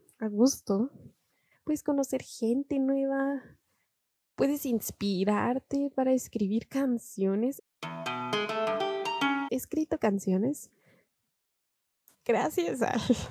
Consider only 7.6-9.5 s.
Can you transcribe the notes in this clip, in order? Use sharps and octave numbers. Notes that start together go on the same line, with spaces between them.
E2
B2
G#3
A3
G2
G4
A#5
C#4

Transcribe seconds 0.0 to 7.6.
a gusto puedes conocer gente nueva, puedes inspirarte para escribir canciones.